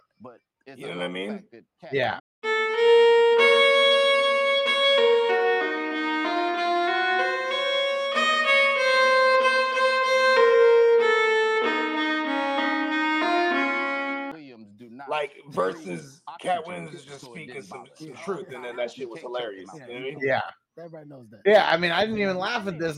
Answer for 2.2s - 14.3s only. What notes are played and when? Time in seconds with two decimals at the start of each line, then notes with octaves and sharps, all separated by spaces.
2.44 A4
2.75 A#4
3.39 C#5
4.66 C#5
4.98 A#4
5.29 F#4
5.61 D#4
5.93 D#4
6.24 F4
6.56 F4
6.88 F#4
7.19 C5
7.51 C#5
8.14 D#5
8.46 C#5
8.77 C5
9.42 C5
9.73 C5
10.04 C5
10.36 A#4
11.00 A4
11.64 D#4
11.95 D#4
12.27 C#4
12.58 D#4
12.90 D#4
13.21 F4
13.53 C#4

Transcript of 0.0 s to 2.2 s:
But it's You know what I mean? fact that Katt Yeah.